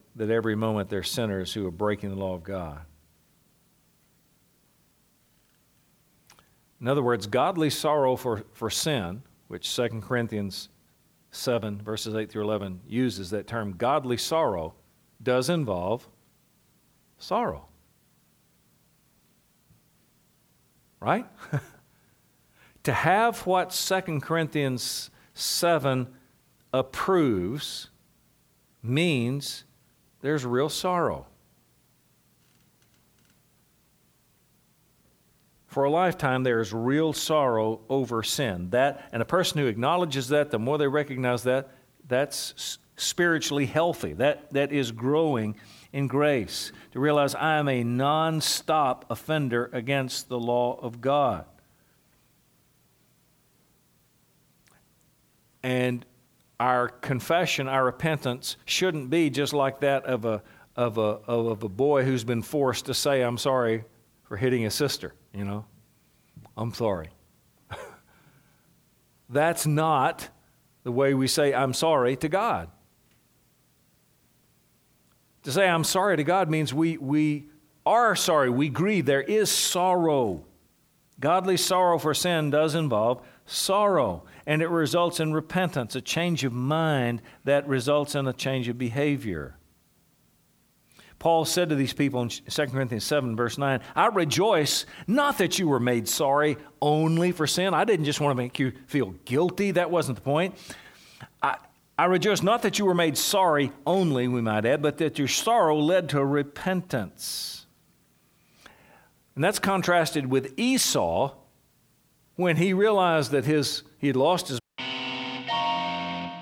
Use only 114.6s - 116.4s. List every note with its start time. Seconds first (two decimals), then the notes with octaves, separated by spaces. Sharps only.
114.79 C3 B3
115.48 F2 D#4 F5 A#5 C#6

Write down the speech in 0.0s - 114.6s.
that every moment they're sinners who are breaking the law of God. In other words, godly sorrow for, for sin, which 2 Corinthians 7, verses 8 through 11 uses that term, godly sorrow, does involve sorrow. Right? to have what 2 Corinthians 7 approves means there's real sorrow. For a lifetime, there is real sorrow over sin. That, and a person who acknowledges that, the more they recognize that, that's spiritually healthy. That, that is growing in grace. To realize I am a non stop offender against the law of God. And our confession, our repentance, shouldn't be just like that of a, of a, of a boy who's been forced to say, I'm sorry for hitting his sister, you know. I'm sorry. That's not the way we say, I'm sorry to God. To say, I'm sorry to God means we, we are sorry. We grieve. There is sorrow. Godly sorrow for sin does involve sorrow, and it results in repentance, a change of mind that results in a change of behavior. Paul said to these people in 2 Corinthians 7, verse 9, I rejoice not that you were made sorry only for sin. I didn't just want to make you feel guilty. That wasn't the point. I, I rejoice not that you were made sorry only, we might add, but that your sorrow led to repentance. And that's contrasted with Esau when he realized that his, he had lost his